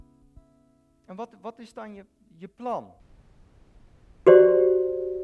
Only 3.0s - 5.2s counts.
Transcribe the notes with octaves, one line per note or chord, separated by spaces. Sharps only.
F#4 G4 C5 D5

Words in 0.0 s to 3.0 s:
En wat, wat is dan je, je plan?